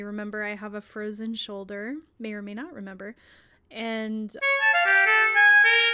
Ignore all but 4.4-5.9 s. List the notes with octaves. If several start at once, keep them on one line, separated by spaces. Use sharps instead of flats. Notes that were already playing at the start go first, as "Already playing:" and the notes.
C#5
A5
F5
G4
A4
G#5
A#4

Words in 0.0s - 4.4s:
remember I have a frozen shoulder, may or may not remember. And